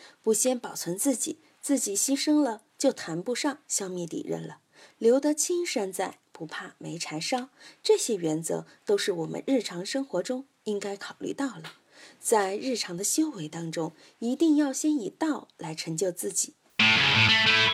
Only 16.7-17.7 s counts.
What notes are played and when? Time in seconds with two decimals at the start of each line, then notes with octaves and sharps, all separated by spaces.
16.80 A2
16.96 F2 C#3
17.15 A2
17.29 A3
17.47 A3 E4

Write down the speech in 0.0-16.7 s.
不先保存自己，自己牺牲了，就谈不上消灭敌人了。留得青山在，不怕没柴烧。这些原则都是我们日常生活中应该考虑到了，在日常的修为当中，一定要先以道来成就自己。